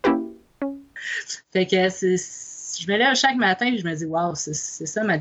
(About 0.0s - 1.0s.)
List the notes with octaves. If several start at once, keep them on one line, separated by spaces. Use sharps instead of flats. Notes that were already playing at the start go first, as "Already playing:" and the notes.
A#3 C#4 E4 F#4 G4 B4
C#4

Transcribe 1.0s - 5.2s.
Fait que je me lève chaque matin et je me dis, waouh, c'est, ça ma